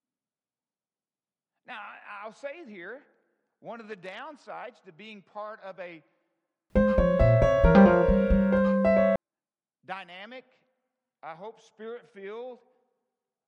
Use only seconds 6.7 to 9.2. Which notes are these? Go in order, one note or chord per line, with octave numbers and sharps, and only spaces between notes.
G#3 C5
F3 C#5
A#2 E5
C3 C#5
E3 A#4
G3 C5
F3 A#4
G3
G3
C5
E5
C#5